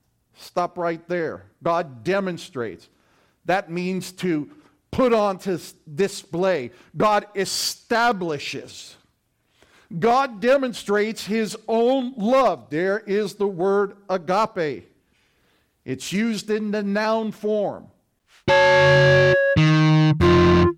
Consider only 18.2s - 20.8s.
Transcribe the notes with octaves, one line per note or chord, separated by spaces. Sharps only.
F#4 C#5 A5
D#3
F2 D#4 F4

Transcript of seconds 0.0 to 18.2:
Stop right there. God demonstrates. That means to put on to display. God establishes. God demonstrates his own love. There is the word agape. It's used in the noun form.